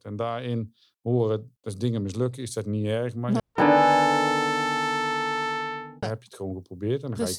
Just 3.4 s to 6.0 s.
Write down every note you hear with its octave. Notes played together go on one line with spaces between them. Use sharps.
D3 D#3 B3 A4 G#5 A#5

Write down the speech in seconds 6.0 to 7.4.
je hebt het gewoon geprobeerd. En dan Precies.